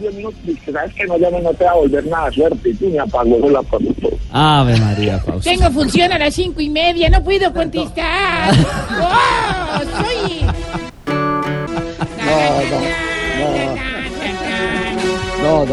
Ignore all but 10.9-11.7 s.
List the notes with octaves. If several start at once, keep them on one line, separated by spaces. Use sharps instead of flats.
D3 F#3 D4
D3 F#3 D4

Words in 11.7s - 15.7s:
No, no, no. No,